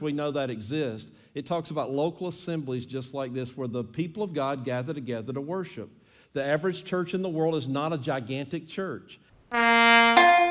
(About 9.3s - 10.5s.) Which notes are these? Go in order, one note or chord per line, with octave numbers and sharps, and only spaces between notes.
A#3
F4